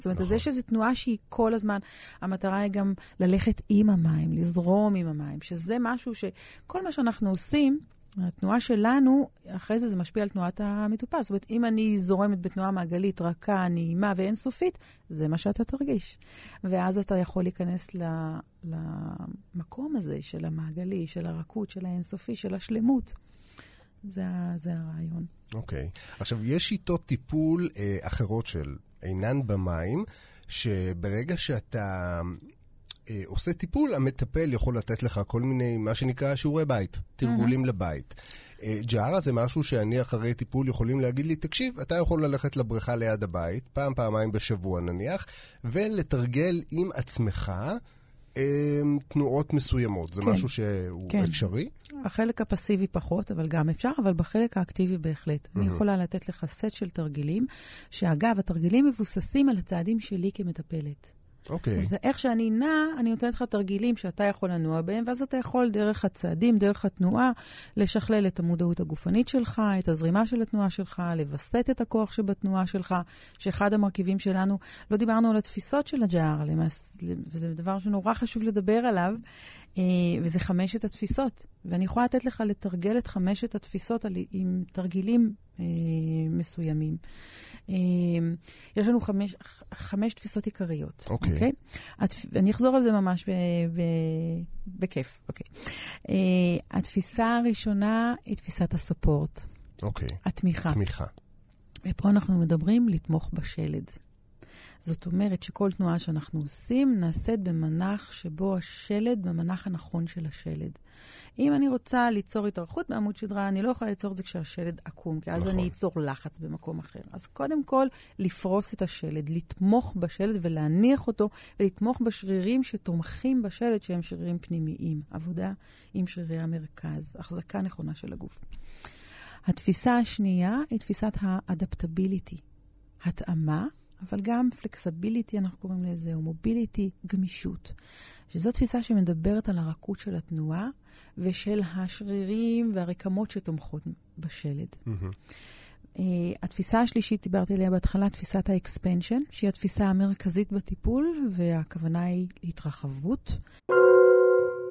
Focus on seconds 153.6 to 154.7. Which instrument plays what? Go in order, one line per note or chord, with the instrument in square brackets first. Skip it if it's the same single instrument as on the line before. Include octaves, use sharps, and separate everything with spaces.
[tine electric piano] F#4 B4 C5 C6 F6